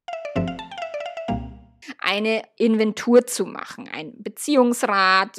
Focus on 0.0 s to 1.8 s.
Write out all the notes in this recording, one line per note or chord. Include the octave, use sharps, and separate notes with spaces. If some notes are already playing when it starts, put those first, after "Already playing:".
F5
E5
D5
G1 G2 F3 A3 C4 E5
F5
A5
G5
F5
E5
D5
E5
F5
E5
C2 A#2 G3 A#3 F5